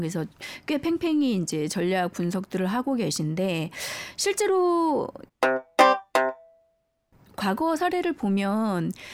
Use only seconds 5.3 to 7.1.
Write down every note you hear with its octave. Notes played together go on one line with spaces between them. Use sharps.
C3
G3 C4 G4
C3